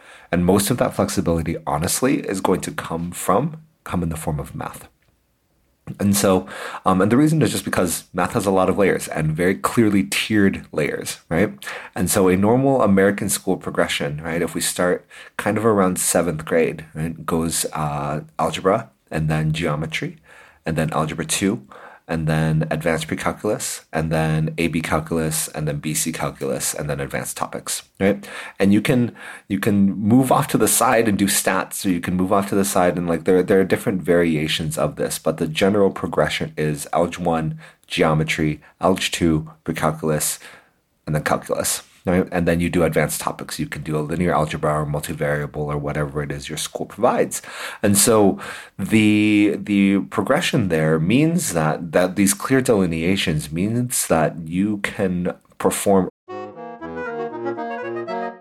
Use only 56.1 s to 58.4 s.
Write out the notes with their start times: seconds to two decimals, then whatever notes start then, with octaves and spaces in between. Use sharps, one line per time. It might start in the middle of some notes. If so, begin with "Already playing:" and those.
56.29 G#2 F#4
56.54 E3 A#3
56.81 E2 E4
56.96 B4
57.05 D#3 A#3 A#4
57.18 F#4
57.31 A#2 D#4
57.44 C#4
57.56 A#3 D#4
57.70 C#5
57.77 B4
57.82 A#2 C#5
57.95 D#5
58.07 F#3 A#3 E5
58.21 D#5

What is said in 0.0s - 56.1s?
And most of that flexibility, honestly, is going to come from come in the form of math. And so, um, and the reason is just because math has a lot of layers and very clearly tiered layers, right? And so, a normal American school progression, right? If we start kind of around seventh grade, right, goes uh, algebra and then geometry, and then algebra two, and then advanced pre-calculus, and then AB calculus, and then BC calculus, and then advanced topics, right? And you can you can move off to the side and do stats, so you can move off to the side and like there there are different variations of this, but the general progression is Alg one geometry, Alg two pre-calculus, and then calculus And then you do advanced topics. You can do a linear algebra or multivariable or whatever it is your school provides. And so the the progression there means that that these clear delineations means that you can perform